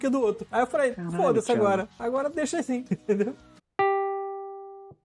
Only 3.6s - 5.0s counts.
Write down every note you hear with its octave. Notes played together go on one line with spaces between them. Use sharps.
G4